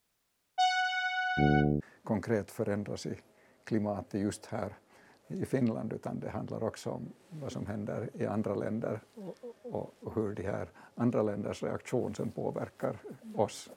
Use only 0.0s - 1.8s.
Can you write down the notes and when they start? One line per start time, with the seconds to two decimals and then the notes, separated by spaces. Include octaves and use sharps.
0.58 F#5
1.37 D2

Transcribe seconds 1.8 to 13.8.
konkret förändras i klimatet just här i Finland utan det handlar också om vad som händer i andra länder och, och hur de här andra länders reaktion sen påverkar oss